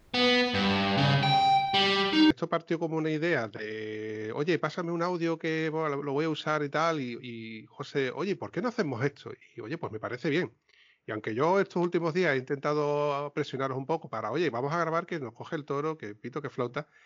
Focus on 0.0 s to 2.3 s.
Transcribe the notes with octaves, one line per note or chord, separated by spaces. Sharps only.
B3
G2
C#3
G5
G3
D#4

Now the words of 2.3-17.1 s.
esto partió como una idea de, oye, pásame un audio que lo voy a usar y tal, y, José, oye, ¿por qué no hacemos esto? Y oye, pues me parece bien. Y aunque yo estos últimos días he intentado presionaros un poco para, oye, vamos a grabar que nos coge el toro, que pito, que flauta,